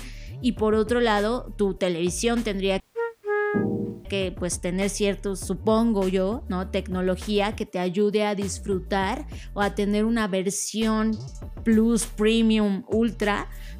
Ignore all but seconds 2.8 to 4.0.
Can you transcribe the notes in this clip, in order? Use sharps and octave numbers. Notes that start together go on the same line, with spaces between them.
A#4
G#4
A#1 G#2 D#3 G3